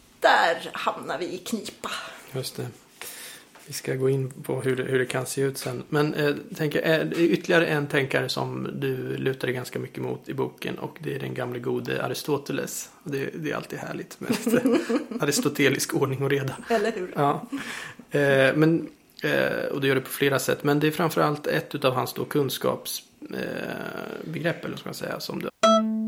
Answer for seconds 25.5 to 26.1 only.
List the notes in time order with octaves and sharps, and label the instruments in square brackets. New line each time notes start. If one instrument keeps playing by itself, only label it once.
[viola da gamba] A3 [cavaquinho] E5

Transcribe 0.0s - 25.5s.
där hamnar vi i knipa. Just det. Vi ska gå in på hur det, hur det kan se ut sen. Men eh, tänker, det ytterligare en tänkare som du lutar dig ganska mycket mot i boken och det är den gamle gode Aristoteles. Det, det är alltid härligt med lite aristotelisk ordning och reda. Eller hur? Ja. Eh, men, eh, och det gör det på flera sätt. Men det är framförallt ett av hans då kunskapsbegrepp eller ska man säga, som du